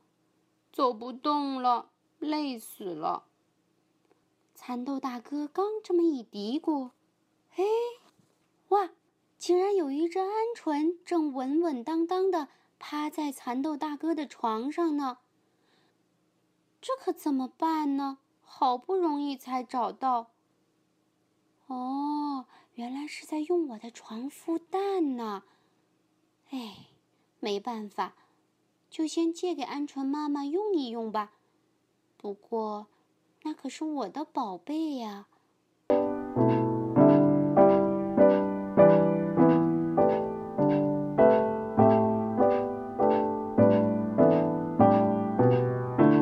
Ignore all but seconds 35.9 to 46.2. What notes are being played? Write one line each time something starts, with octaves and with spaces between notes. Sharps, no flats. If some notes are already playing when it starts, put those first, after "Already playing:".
Already playing: B3 D4 G4 B4 D5
B2 A3 E4
D3 G3 E4 A4 E5
G3 E4 G4 D5
G3 D4 B4 D5
E3 G3 D4 B4 D5
E3 B3 E4 B4
A3 G4 B4 D5
D3 G3 D4
A3 G4 B4 E5
A2 A3 G4 E5
B3 G4 D5
A3 D4 G4 B4
A2 G3 D4 B4 D5
E3 B3 D4 A4 E5
A2 G3 D4 G4
B2 B3 G4
D3 A3 E4 A4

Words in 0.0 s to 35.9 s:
走不动了，累死了。蚕豆大哥刚这么一嘀咕，哎，哇，竟然有一只鹌鹑正稳稳当当的趴在蚕豆大哥的床上呢。这可怎么办呢？好不容易才找到。哦，原来是在用我的床孵蛋呢。哎，没办法，就先借给鹌鹑妈妈用一用吧。不过，那可是我的宝贝呀。